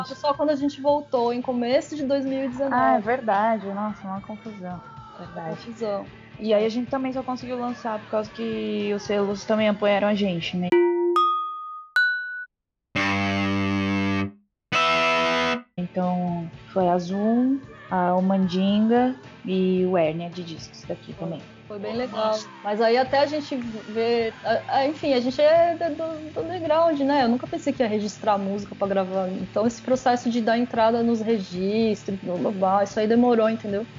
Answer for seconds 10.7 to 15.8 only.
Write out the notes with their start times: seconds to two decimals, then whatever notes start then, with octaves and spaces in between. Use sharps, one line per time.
10.72 F4
11.16 D#6
11.96 F#6
12.96 G2
14.72 B3 E5